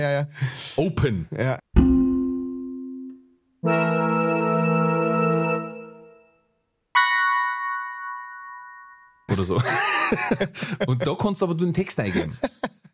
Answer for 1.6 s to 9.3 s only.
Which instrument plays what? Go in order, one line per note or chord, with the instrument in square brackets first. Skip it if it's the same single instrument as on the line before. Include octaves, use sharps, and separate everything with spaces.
[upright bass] C4 F4
[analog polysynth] E3 A3 A#4 E6 E7
[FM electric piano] B5 C#6 F#6 A#6